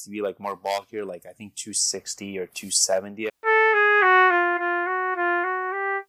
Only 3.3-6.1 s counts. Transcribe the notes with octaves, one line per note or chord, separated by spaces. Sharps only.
A4
G#4
F#4
F4
F4
F#4
F4
F#4
G4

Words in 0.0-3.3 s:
to be like more bulkier, like I think 260 or 270,